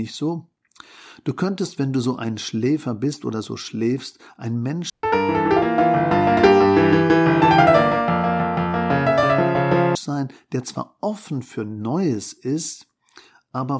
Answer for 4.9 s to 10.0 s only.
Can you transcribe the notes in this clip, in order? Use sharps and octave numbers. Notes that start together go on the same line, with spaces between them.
A4
G2 A#4
E3
A4
E3
G4
F4
A#3
E3 F4
G1
G2 F4
A#3
F4
G2 G4
G2
E3
E3
E3
G1
E3 A5
G5
G1 F5
E5
A#3 D5
A#3
F2
A#3
F2
F2
A#3
C#3
C#3 E5
D5
C#3
E5
F3
C#3
F3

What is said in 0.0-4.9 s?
ich so? Du könntest, wenn du so ein Schläfer bist oder so schläfst, ein Mensch